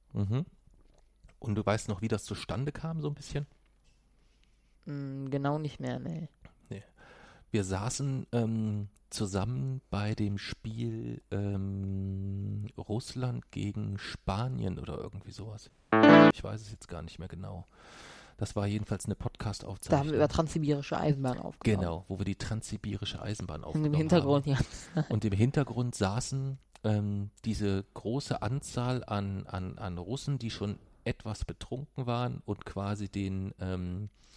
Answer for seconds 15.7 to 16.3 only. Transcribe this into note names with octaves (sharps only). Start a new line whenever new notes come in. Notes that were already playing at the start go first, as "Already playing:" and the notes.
A2
D4
E3 A3 E4